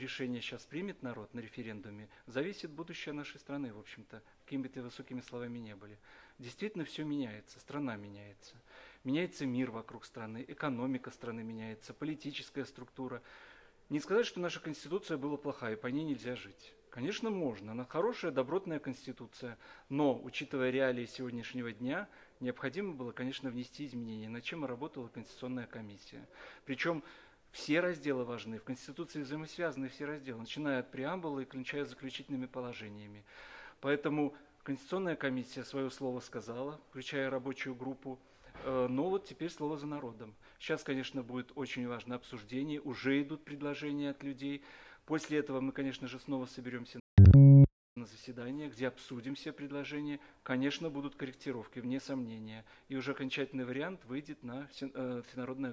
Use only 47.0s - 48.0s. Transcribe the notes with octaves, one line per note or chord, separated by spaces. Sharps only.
G2
F#2
C#3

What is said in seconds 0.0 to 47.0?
решение сейчас примет народ на референдуме, зависит будущее нашей страны, в общем-то, какими бы ты высокими словами не были. Действительно, все меняется, страна меняется. Меняется мир вокруг страны, экономика страны меняется, политическая структура. Не сказать, что наша конституция была плохая, по ней нельзя жить. Конечно, можно. Она хорошая, добротная конституция. Но, учитывая реалии сегодняшнего дня, необходимо было, конечно, внести изменения, над чем работала Конституционная комиссия. Причем все разделы важны. В Конституции взаимосвязаны все разделы, начиная от преамбулы и кончая заключительными положениями. Поэтому Конституционная комиссия свое слово сказала, включая рабочую группу. Э, но вот теперь слово за народом. Сейчас, конечно, будет очень важное обсуждение, уже идут предложения от людей. После этого мы, конечно же, снова соберемся